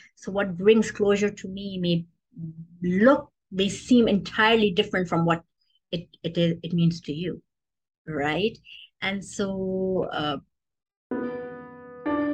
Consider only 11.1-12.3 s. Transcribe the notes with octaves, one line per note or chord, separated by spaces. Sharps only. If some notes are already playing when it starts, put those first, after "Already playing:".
B3
D4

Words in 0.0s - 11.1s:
So what brings closure to me may look may seem entirely different from what it it is it means to you, right? And so uh,